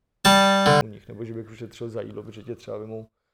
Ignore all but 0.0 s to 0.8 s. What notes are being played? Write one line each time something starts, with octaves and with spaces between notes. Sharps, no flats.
G3 A5
D3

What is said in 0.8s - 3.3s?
u nich, nebo že bych ušetřil za jídlo, protože tě třeba vymou